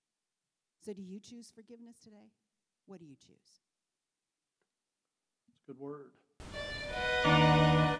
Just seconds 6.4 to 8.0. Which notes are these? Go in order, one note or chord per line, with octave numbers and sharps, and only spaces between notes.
D5
B4 D#5 F#5
D#2 D4 D#4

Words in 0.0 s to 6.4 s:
So, do you choose forgiveness today? What do you choose? It's a good word.